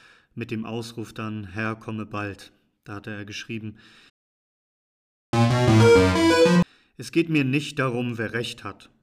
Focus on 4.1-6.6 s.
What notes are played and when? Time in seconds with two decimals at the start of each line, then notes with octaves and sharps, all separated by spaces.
5.33 A#2
5.50 B2
5.68 A2
5.80 A#4
5.95 F#2
6.15 E4
6.30 B4
6.45 F3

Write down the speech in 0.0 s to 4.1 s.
mit dem Ausruf dann, Herr, komme bald. Da hatte er geschrieben,